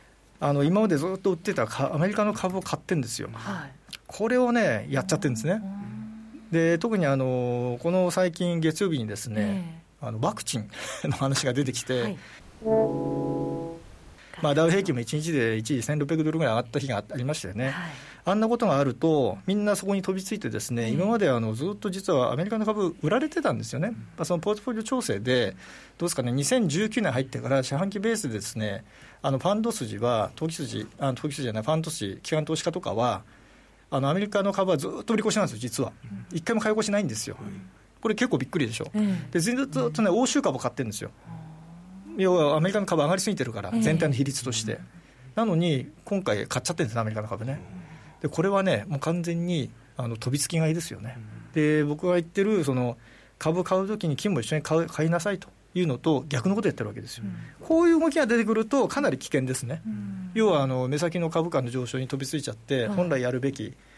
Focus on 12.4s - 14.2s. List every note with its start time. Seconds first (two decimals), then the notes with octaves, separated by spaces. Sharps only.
12.64 D2 C#3 E3 A3